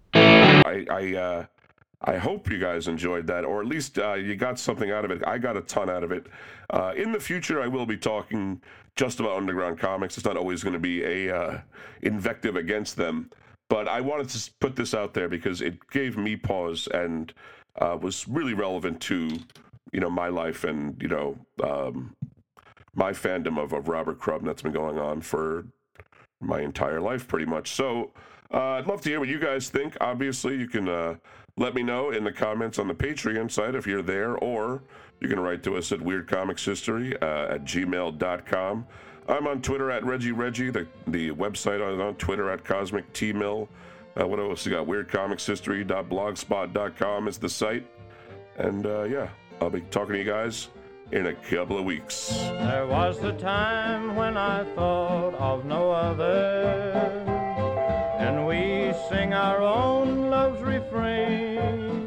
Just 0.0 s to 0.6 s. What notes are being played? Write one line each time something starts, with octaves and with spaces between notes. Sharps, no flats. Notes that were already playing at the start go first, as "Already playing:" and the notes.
E3 A3
D3 F#3